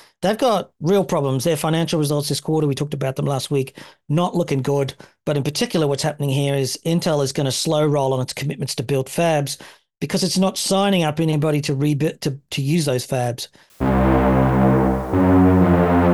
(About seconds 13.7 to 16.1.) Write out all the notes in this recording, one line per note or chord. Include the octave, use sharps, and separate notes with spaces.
C2
F#2
F2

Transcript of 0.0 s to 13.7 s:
they've got real problems. Their financial results this quarter, we talked about them last week, not looking good. But in particular, what's happening here is Intel is going to slow roll on its commitments to build fabs because it's not signing up anybody to rebuild to, to use those fabs